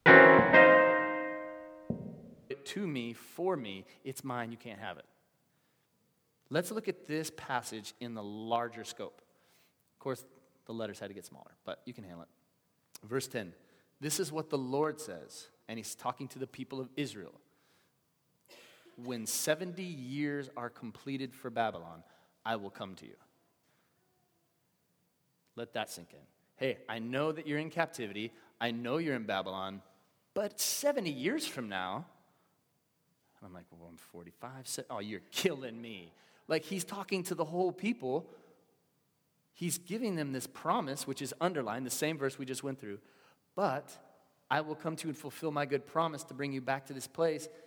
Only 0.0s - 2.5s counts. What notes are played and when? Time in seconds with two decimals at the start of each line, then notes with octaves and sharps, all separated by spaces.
0.06 E3 C4 C#4 F#4 A#4 B4
0.53 D#4 C5 D#5 F5